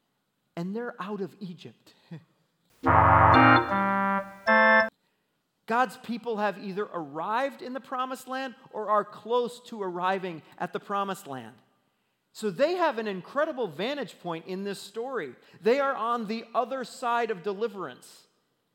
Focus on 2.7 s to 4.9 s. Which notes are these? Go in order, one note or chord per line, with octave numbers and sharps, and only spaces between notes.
F2 A2 D#3
A#2 C4 D#4 D6 F6
G3
A3 C5 A6